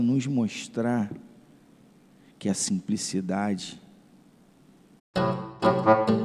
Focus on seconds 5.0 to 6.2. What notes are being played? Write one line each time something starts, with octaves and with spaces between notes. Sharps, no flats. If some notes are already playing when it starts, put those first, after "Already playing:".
A2 C3 F#3 C4 F#4
A2 C3 F#3 C4 F#4
A2
A2 G3